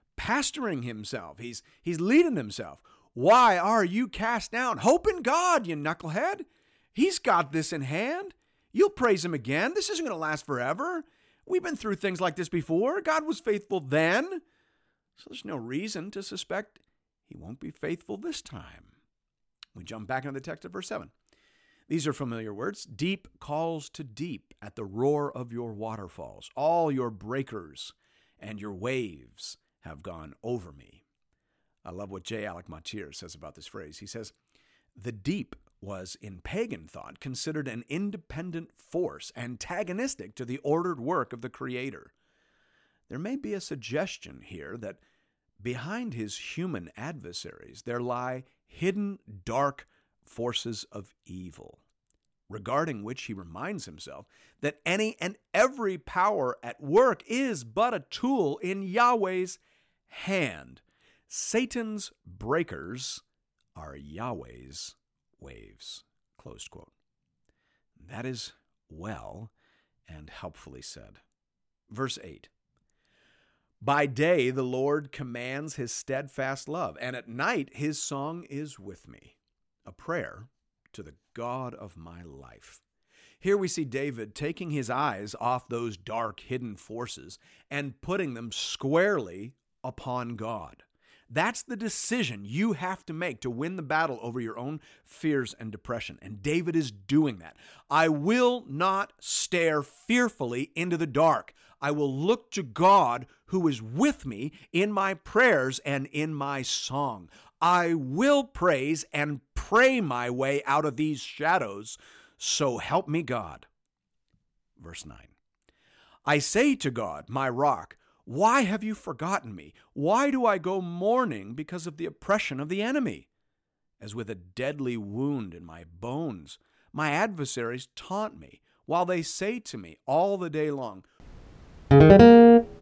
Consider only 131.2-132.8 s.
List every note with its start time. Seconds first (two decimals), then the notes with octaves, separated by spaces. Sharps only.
131.91 C#3
132.00 D#3
132.10 G3
132.19 A#3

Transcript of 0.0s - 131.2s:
pastoring himself. He's he's leading himself. Why are you cast down? Hope in God, you knucklehead. He's got this in hand. You'll praise him again. This isn't going to last forever. We've been through things like this before. God was faithful then. So there's no reason to suspect he won't be faithful this time. We jump back into the text of verse 7. These are familiar words. Deep calls to deep at the roar of your waterfalls. All your breakers and your waves have gone over me. I love what J. Alec Motyer says about this phrase. He says, The deep was, in pagan thought, considered an independent force, antagonistic to the ordered work of the Creator. There may be a suggestion here that behind his human adversaries there lie hidden dark forces of evil, regarding which he reminds himself that any and every power at work is but a tool in Yahweh's hand. Satan's breakers are Yahweh's waves. Closed quote. That is well and helpfully said. Verse 8 By day the Lord commands his steadfast love, and at night his song is with me. A prayer to the God of my life. Here we see David taking his eyes off those dark, hidden forces and putting them squarely upon God. That's the decision you have to make to win the battle over your own fears and depression. And David is doing that. I will not stare fearfully into the dark. I will look to God who is with me in my prayers and in my song. I will praise and pray my way out of these shadows. So help me God. Verse 9 I say to God, my rock, why have you forgotten me? Why do I go mourning because of the oppression of the enemy? As with a deadly wound in my bones, my adversaries taunt me, while they say to me all the day long,